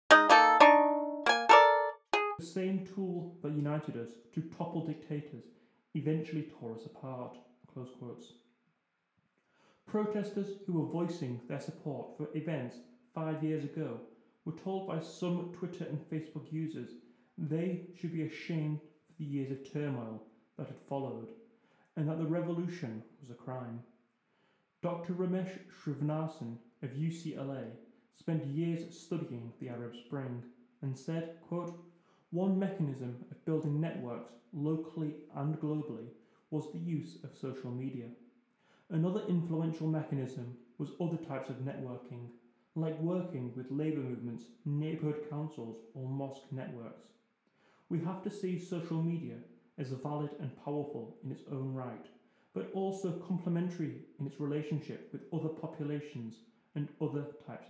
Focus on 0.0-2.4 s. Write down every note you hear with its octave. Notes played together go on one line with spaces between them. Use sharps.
G#3 D#4 D#5
A#3 D#4 A4
D4 D#4 C#6
A#3 G#5
A4 A#4 D5
G#4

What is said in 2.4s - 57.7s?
same tool that united us to topple dictators eventually tore us apart. Protesters who were voicing their support for events five years ago were told by some Twitter and Facebook users they should be ashamed for the years of turmoil that had followed, and that the revolution was a crime. Dr. Ramesh Srinivasan of UCLA spent years studying the Arab Spring and said, quote, one mechanism of building networks locally and globally was the use of social media. Another influential mechanism was other types of networking, like working with labour movements, neighbourhood councils, or mosque networks. We have to see social media as valid and powerful in its own right, but also complementary in its relationship with other populations and other types